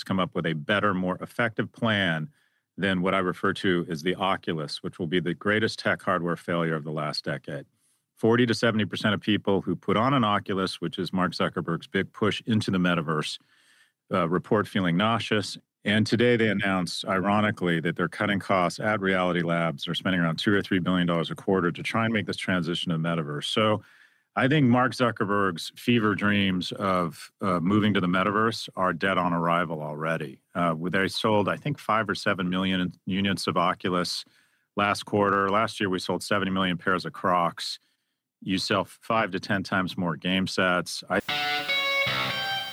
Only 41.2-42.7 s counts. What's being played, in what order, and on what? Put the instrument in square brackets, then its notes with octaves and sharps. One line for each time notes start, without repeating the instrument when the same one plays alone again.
[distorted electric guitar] D3
C#5
C2
G5